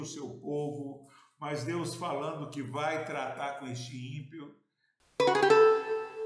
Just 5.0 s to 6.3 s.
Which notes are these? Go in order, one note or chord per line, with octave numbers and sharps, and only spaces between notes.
B4
F#4
G#4
G4
A4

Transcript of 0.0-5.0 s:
seu povo, mas Deus falando que vai tratar com este ímpio.